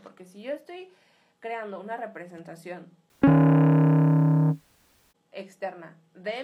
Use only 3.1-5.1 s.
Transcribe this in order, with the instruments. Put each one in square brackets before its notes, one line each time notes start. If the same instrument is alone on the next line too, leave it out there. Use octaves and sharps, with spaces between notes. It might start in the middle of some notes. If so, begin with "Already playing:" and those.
[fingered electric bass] D#3 C#4